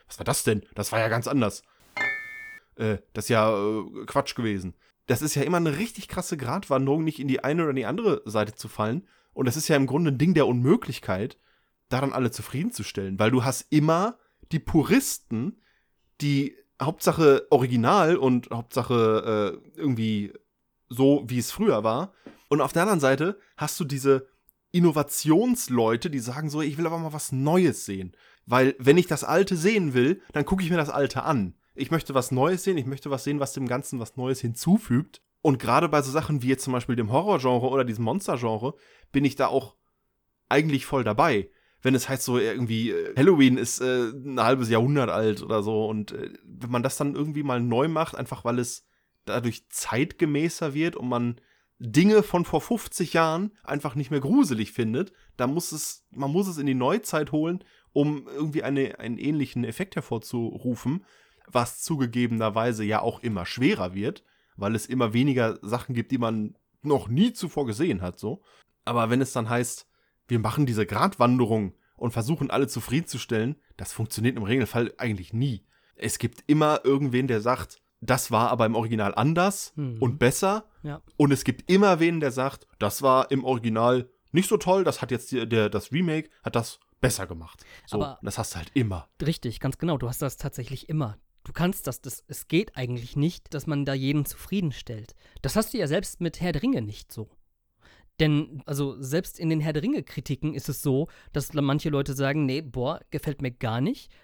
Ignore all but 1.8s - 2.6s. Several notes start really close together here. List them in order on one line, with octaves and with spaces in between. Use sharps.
C7 A6 C#7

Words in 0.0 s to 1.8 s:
was war das denn? Das war ja ganz anders.